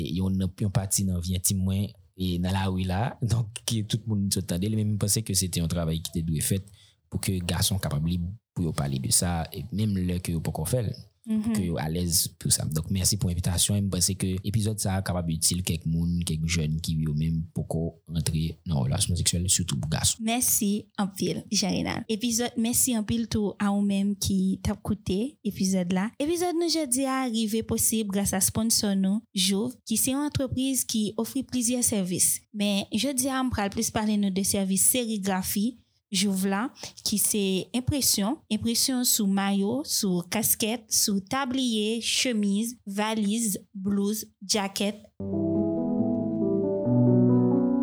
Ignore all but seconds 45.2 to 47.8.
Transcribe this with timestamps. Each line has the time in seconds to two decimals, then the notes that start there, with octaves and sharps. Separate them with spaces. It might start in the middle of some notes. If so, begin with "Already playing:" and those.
Already playing: G2
45.33 E3
45.55 G#3
45.77 B3
45.98 A2
46.20 E3
46.41 G3
46.63 D4
46.85 B2
47.07 F#3
47.29 B3
47.51 C#4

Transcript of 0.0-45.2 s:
yon, yon pati nan vyen ti mwen e nan la ou la. Donk, ki tout moun sot tade, le men m pense ke se te yon travay ki te dwe fet pou ke gason kapab li pou yo pale de sa, e menm le ke yo pou kon fel. Mm -hmm. que à l'aise pour ça. Donc, merci pour l'invitation. Je pense que l'épisode ça capable utile quelques monde, quelques jeunes qui vivent même pour entrer dans la relation sexuelle, surtout pour garçons. Merci en pile, Jarina. Épisode, merci en pile tout à vous-même qui t'a écouté épisode là. Épisode nous jeudi arrivé possible grâce à sponsor nous, Jouve, qui c'est une entreprise qui offre plusieurs services. Mais jeudi à on parle plus parler nous de services sérigraphie Jouvla ki se impresyon, impresyon sou mayo, sou kasket, sou tabliye, chemise, valiz, blouse, jaket,